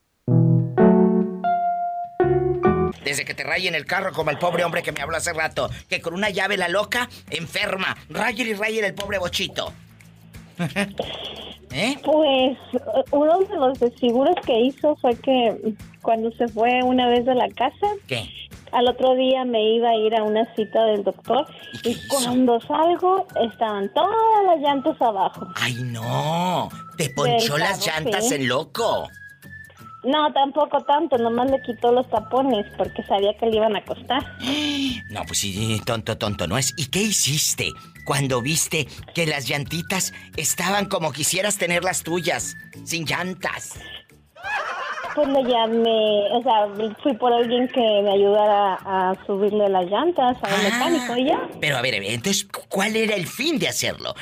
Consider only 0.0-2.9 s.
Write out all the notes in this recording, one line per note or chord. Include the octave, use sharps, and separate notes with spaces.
B2 E3
F#3 A3 F#4
F5
C#2 F4 F#4
E2 G#3 F#4 D6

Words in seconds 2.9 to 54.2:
Desde que te rayen el carro, como el pobre hombre que me habló hace rato, que con una llave la loca, enferma. Rayen y rayen el pobre bochito. ¿Eh? Pues uno de los desfiguros que hizo fue que cuando se fue una vez de la casa, ¿Qué? al otro día me iba a ir a una cita del doctor y, cuando salgo estaban todas las llantas abajo. ¡Ay no! Te ponchó las llantas en loco. No, tampoco tanto, nomás le quitó los tapones porque sabía que le iban a costar. No, pues sí, tonto, tonto no es. ¿Y qué hiciste cuando viste que las llantitas estaban como quisieras tener las tuyas, sin llantas? Pues le llamé, o sea, fui por alguien que me ayudara a subirle las llantas a un ah, mecánico y ya. Pero a ver, entonces, ¿cuál era el fin de hacerlo?